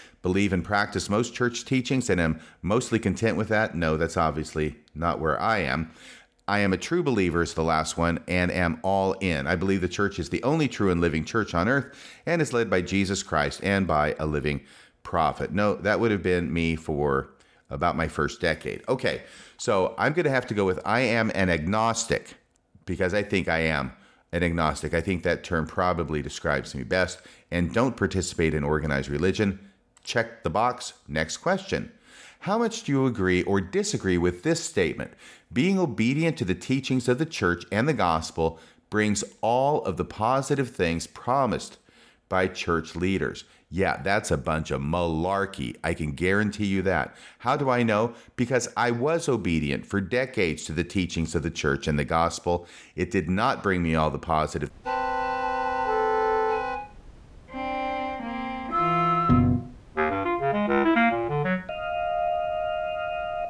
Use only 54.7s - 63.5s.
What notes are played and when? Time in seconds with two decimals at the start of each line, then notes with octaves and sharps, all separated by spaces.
54.86 C4 B4 A5
55.87 A4
56.49 G#5
57.51 C4 D4
58.23 A#3 C4
58.72 E3 F4 E6
59.29 F#1 B2
59.97 D#2
60.10 G2
60.25 F4
60.40 C#3
60.53 G#3
60.68 C#2
60.85 E4
60.96 A#3
61.11 A#2
61.29 D3
61.45 F#3
61.69 D#5 F5